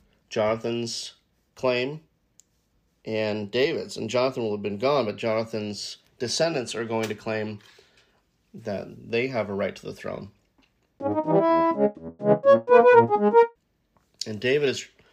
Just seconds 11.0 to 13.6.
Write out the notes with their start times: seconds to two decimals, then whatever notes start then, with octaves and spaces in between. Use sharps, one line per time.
11.02 G#2 C#4
11.14 D#4
11.26 E3 G3 D#4
11.38 E4
11.50 E2
11.74 C#3 G#3
11.97 E2
12.22 C#3 E3 G#3
12.46 A#2 C#5
12.70 A#3 B4
12.84 B4
12.94 A#2 A#4
13.10 G#4
13.18 G#3
13.33 A#4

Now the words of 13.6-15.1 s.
And David is,